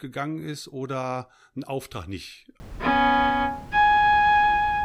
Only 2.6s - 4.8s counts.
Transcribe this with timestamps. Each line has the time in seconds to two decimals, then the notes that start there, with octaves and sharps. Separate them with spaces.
2.81 B3 C#4
3.73 G#5